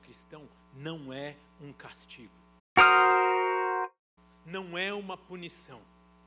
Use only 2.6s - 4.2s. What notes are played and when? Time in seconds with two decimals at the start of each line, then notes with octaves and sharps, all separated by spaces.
2.77 F#4 A#4 C5 D#6 F6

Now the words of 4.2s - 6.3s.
não é uma punição,